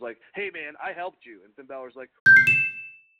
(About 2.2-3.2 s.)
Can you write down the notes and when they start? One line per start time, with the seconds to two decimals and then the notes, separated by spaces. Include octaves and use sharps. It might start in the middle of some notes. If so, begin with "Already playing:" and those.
2.26 G6
2.37 C7
2.47 E7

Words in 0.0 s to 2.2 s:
like, "Hey, man, I helped you." And Finn Balor's like,